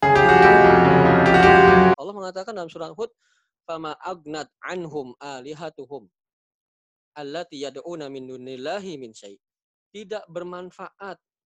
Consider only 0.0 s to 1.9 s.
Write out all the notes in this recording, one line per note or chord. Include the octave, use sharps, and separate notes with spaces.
C#3 G#4
G4
F3
F#4
F1 G4
F2
C#3
F3
F3 G4
F#4
G#3 G4
F#2